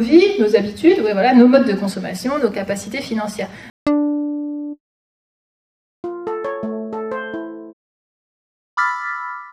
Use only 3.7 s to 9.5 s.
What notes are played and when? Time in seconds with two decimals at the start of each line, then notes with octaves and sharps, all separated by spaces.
3.87 D4
6.04 F4
6.27 A4
6.45 C#5
6.63 A3
6.93 A4
7.12 C5
7.34 E4
8.77 B5 D6 E6 F6 A6 B6